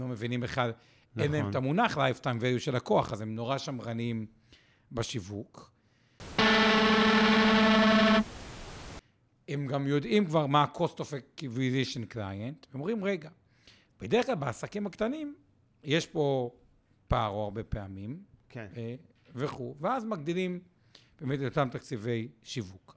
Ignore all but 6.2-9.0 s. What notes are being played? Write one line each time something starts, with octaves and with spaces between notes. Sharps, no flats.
G#3 A3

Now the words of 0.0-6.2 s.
לא מבינים בכלל, אין להם נכון. את המונח lifetime value של לקוח, אז הם נורא שמרניים בשיווק.